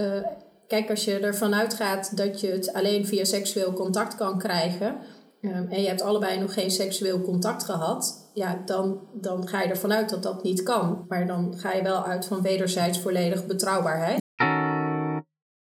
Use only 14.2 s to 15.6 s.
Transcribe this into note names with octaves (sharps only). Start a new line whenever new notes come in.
D#3 C#4 F#4 A4 A#4